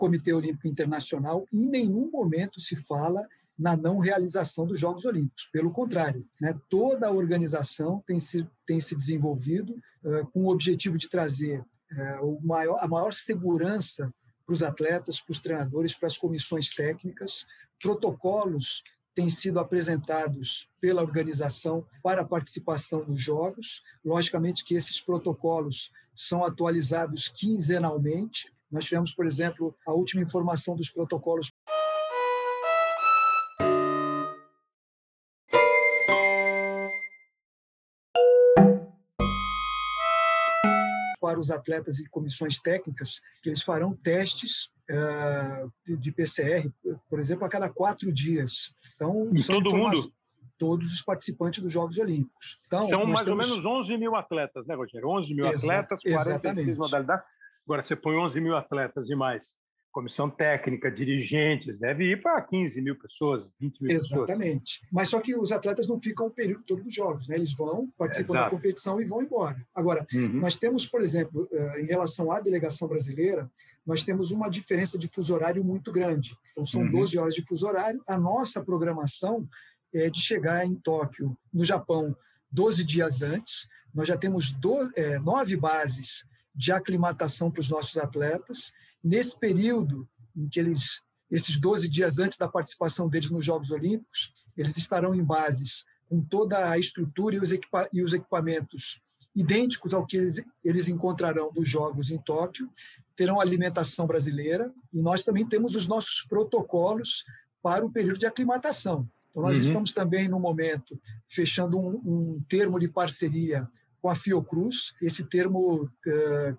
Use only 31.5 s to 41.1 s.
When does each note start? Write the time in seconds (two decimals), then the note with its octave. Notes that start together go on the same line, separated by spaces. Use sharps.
31.69 D#5
32.12 B4
32.64 E5
33.00 E6
33.60 D3 F#4 D#5 E5
35.53 A#4 B4 D5 C7
36.08 G3 C6
38.15 B4 F5
38.57 E3 F3 G3
39.20 G1 C6 C#6 D#6
39.99 E5
40.64 G#3 F#5